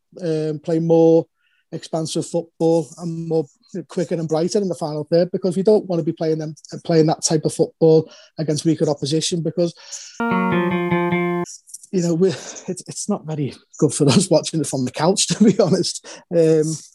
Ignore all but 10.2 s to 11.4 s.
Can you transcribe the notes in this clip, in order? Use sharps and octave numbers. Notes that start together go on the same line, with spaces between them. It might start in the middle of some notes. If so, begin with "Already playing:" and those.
Already playing: A#3
F#3
F3
F3
F3
F3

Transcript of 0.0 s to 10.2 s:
um, play more expansive football and more quicker and brighter in the final third because we don't want to be playing them playing that type of football against weaker opposition because